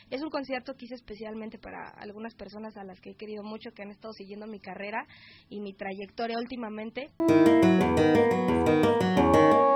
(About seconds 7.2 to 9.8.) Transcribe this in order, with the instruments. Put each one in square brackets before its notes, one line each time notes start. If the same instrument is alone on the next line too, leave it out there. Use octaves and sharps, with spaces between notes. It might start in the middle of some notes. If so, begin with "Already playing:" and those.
Already playing: [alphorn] E4
[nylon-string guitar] D#3
A#3
F#3
[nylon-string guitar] E2 [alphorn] B3
[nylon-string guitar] D#3
A#3
F#3
E2
D#3
A#3
F#3
[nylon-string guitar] E2 [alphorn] C#4
[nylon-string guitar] D#3
A#3